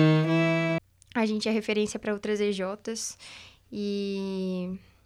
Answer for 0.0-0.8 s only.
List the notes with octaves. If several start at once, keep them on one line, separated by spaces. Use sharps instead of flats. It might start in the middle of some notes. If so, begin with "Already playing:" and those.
Already playing: D#3 D#4
E3 E4